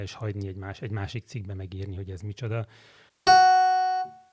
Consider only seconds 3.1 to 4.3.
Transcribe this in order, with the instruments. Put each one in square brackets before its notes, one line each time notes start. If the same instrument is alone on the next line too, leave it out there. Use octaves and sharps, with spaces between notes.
[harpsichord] F#4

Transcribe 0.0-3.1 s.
és hagyni egy, más, egy másik cikkbe megírni, hogy ez micsoda